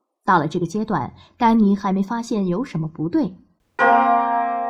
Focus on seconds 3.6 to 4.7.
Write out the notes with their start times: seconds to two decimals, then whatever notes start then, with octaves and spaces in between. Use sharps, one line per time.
3.79 A#3 C4 A#4